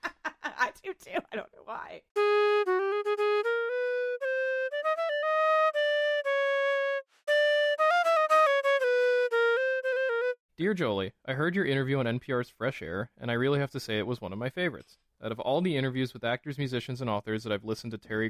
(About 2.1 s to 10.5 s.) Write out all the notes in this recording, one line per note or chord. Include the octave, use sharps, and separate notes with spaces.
G#4
F#4
G4
G#4
G#4
G#4
A#4
B4
C#5
C5
D5
D#5
E5
D5
D#5
D5
C#5
D5
D#5
F5
E5
D#5
D#5
C#5
C#5
C5
B4
A#4
C5
C5
B4
C5
A#4
B4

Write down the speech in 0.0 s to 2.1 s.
I do too. I don't know why.